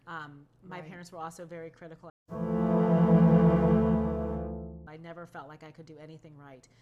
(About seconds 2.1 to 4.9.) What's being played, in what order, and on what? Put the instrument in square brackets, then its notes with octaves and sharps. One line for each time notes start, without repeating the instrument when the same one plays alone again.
[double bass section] D2 E3 F3 A3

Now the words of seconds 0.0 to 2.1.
Um, my Right. parents were also very critical.